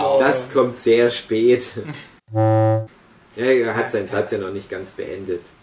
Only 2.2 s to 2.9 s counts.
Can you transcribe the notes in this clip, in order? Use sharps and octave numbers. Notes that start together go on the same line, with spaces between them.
A2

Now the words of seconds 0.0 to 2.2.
Das kommt sehr spät.